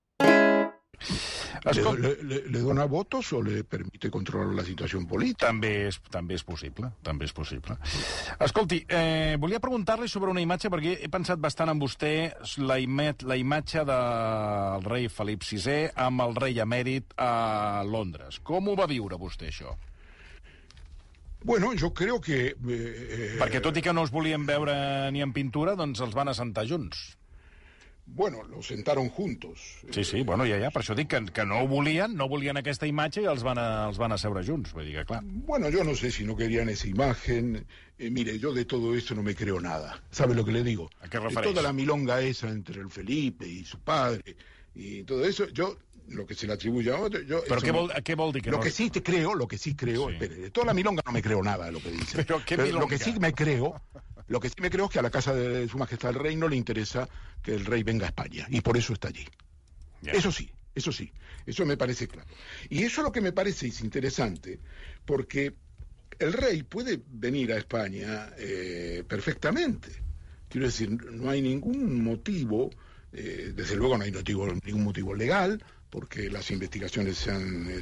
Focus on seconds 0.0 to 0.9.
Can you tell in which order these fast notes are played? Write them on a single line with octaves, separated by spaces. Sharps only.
C#4 G#3 E4